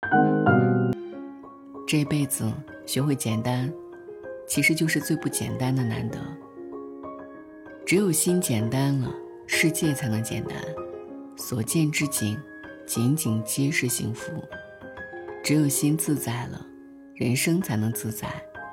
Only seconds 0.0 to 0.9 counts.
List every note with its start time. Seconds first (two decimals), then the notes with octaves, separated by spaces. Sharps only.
0.03 G6
0.11 D#3 G#3 C4 F#5 F#6
0.46 B2 G3 C4 F5 F6